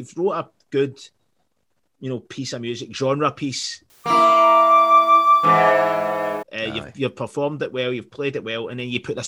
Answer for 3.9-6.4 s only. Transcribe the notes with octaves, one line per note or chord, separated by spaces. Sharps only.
A#3 E4 D6
G#2 E3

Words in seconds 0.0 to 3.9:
You've wrote a good, you know, piece of music, genre piece.